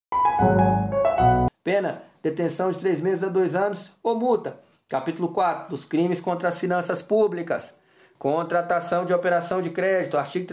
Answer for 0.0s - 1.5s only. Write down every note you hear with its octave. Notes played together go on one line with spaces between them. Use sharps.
B5
G#5
G#1 G#2 F#3 F#5
G#5
C#5
E5
B1 B2 B3 F#5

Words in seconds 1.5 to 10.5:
Pena, detenção de três meses a dois anos ou multa. Capítulo 4 dos crimes contra as finanças públicas. Contratação de operação de crédito. Artigo